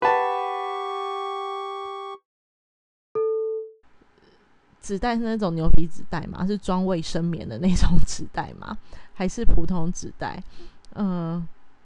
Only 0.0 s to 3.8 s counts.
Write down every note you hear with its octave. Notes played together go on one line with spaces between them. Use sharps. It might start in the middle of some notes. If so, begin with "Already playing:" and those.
G4 B4 F#5 G5 A5 B5 C#6
A4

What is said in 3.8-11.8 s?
纸袋是那种牛皮纸袋嘛，是装卫生棉的那种纸袋嘛，还是普通纸袋？嗯，